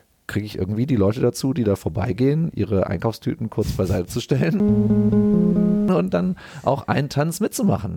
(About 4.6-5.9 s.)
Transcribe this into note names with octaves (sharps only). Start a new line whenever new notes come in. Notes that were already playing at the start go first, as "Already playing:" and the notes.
Already playing: G#3
A2
G#3
G#3
F3
G#3